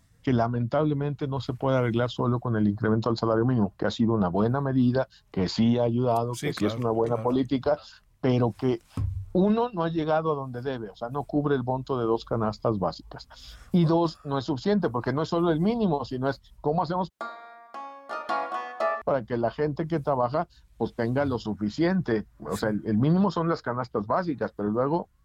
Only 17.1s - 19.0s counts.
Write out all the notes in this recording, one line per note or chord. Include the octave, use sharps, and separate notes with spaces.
A#3
C#4
D4 A#4 D#5
E3 C#4 F5 F#5 A#5
B3 F#4
A#3 G#4 A4 D5 E5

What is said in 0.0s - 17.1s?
que lamentablemente no se puede arreglar solo con el incremento del salario mínimo, que ha sido una buena medida, que sí ha ayudado, que sí es una buena política, pero que uno no ha llegado a donde debe, o sea, no cubre el monto de dos canastas básicas. Y dos, no es suficiente, porque no es solo el mínimo, sino es cómo hacemos